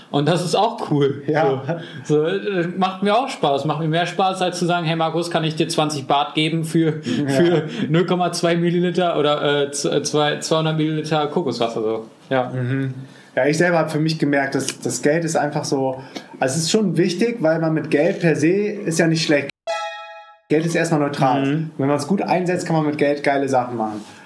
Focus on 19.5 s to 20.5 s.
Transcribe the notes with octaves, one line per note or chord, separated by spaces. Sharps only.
E5 G#5 A#6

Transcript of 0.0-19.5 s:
Und das ist auch cool. Ja. So, so äh, macht mir auch Spaß. Macht mir mehr Spaß, als zu sagen, hey Markus, kann ich dir 20 Bart geben für, für 0,2 Milliliter oder äh, zwei- 200 Milliliter Kokoswasser so. Ja. Ja, ich selber habe für mich gemerkt, dass das Geld ist einfach so, also es ist schon wichtig, weil man mit Geld per se ist ja nicht schlecht.